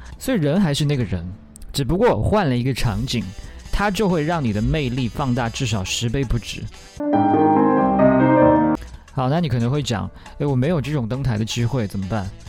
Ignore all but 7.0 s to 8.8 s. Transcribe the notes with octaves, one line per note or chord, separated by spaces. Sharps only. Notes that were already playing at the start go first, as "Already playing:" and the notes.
Already playing: D4
G#2 G5
D#3 G5
C4 G#5
C2 G5
C3 D#5
D#4 C5
D5
D#2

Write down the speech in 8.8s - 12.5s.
好，那你可能会讲，诶，我没有这种登台的机会，怎么办？